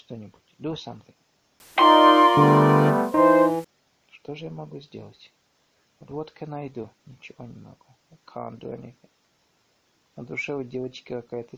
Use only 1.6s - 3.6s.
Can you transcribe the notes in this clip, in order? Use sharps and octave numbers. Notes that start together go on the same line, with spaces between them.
D#4 F4 A#4 D5 C6
D3 G3 A3 B3
E3 D#4 C5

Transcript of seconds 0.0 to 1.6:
что-нибудь. Do something.